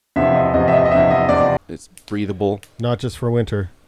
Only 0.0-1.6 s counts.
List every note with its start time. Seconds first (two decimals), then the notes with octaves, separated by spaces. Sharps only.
0.16 E2 C3 F3 E5
0.35 D#5
0.54 E2 C3 F3 D#5
0.68 E5
0.72 D#5
0.85 D#5
0.91 E2 C3 F3 E5
1.11 D#5
1.29 E2 C3 F3 D5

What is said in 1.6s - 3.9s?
It's breathable. Not just for winter.